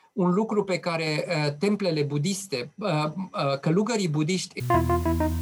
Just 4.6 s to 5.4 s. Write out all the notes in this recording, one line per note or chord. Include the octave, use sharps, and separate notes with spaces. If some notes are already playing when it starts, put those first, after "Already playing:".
Already playing: B2
F4
E2 E4
F4
E2 E4
D#4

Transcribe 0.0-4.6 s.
un lucru pe care uh, templele budiste, călugării budiști